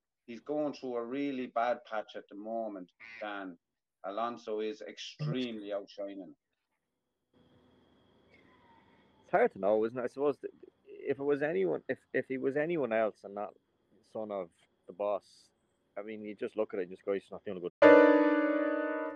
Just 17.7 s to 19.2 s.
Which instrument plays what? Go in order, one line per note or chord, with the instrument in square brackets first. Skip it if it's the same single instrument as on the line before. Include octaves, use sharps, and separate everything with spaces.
[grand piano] D4 D#4 A#4 B4 C#5 D5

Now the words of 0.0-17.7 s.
he's going through a really bad patch at the moment than Alonso is extremely outshining. It's hard to know, isn't it? I suppose if it was anyone, if if he was anyone else and not son of the boss, I mean, you just look at it and just go, he's not doing a good